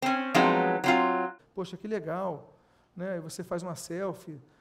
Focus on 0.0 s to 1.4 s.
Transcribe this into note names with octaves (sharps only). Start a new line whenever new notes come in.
C4 C#4
F3 F#3 G#3 B3 C4 D#4
F#3 C4 F4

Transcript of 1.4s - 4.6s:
poxa, que legal. Né? Você faz uma selfie,